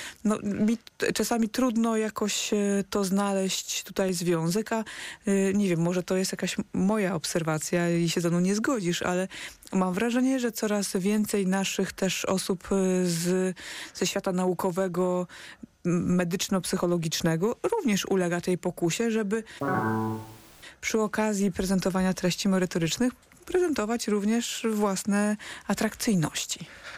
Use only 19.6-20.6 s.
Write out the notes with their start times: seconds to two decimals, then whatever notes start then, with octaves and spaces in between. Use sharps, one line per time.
19.61 C#3
19.68 F#3
19.74 A2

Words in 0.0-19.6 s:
no, mi czasami trudno jakoś y, to znaleźć tutaj związek, a y, nie wiem, może to jest jakaś moja obserwacja i się ze mną nie zgodzisz, ale mam wrażenie, że coraz więcej naszych też osób z, ze świata naukowego medyczno-psychologicznego również ulega tej pokusie, żeby